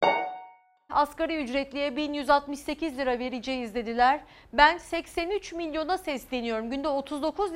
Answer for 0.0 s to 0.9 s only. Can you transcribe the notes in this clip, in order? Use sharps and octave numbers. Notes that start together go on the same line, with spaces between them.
F#5 A#5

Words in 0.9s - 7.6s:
asgari ücretliye 1168 lira vereceğiz dediler. Ben 83 milyona sesleniyorum. Günde 39